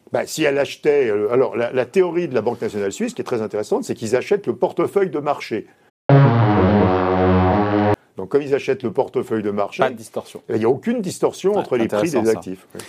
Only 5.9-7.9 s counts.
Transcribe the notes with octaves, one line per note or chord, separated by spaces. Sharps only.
C#3
A#2
G#2
F#2
G#2
F#2
G#2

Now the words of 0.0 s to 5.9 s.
Bah, si elle achetait, euh, alors la, la théorie de la Banque nationale suisse, qui est très intéressante, c'est qu'ils achètent le portefeuille de marché.